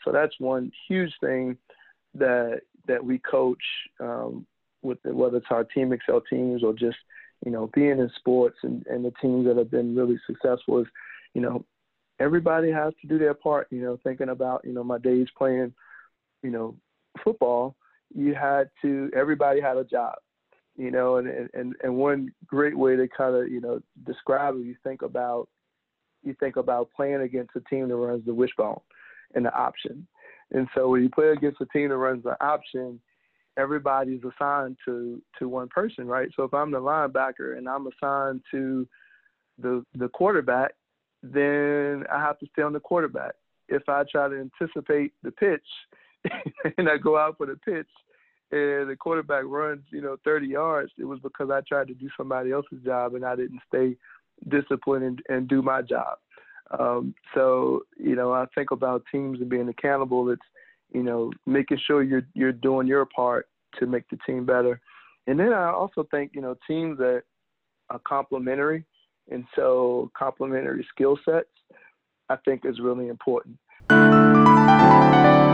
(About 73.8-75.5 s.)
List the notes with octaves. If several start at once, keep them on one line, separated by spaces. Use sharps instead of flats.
D3 A3 E4 F#6
E6
D6
B5
A5
G5
D3 F#3 C4 E4 A5
B5
G5
F#5
D5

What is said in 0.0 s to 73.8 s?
So that's one huge thing that that we coach um, with the, whether it's our team excel teams or just you know being in sports and, and the teams that have been really successful is you know everybody has to do their part. You know, thinking about you know my days playing you know football, you had to everybody had a job you know, and, and, and one great way to kind of, you know, describe it, you think about, you think about playing against a team that runs the wishbone and the option. And so when you play against a team that runs the option, everybody's assigned to, to one person, right? So if I'm the linebacker and I'm assigned to the, the quarterback, then I have to stay on the quarterback. If I try to anticipate the pitch and I go out for the pitch, and the quarterback runs, you know, 30 yards, it was because I tried to do somebody else's job and I didn't stay disciplined and, and do my job. Um, so, you know, I think about teams and being accountable. It's, you know, making sure you're you're doing your part to make the team better. And then I also think, you know, teams that are complementary and so complementary skill sets, I think is really important.